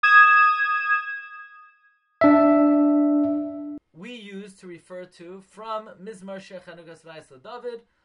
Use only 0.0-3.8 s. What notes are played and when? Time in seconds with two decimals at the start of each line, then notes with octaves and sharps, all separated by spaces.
0.03 D#6 G#6 E7
2.21 D4 E5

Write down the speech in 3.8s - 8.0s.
we use to refer to from Mizmar Shechanugas Vaisla David